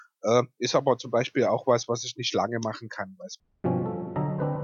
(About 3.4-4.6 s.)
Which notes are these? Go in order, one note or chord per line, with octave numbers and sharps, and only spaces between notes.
G2 B2 F3 C4 C#4
A4
D3 F#3 A4 D#5 A#5
C4 D4 B4 C5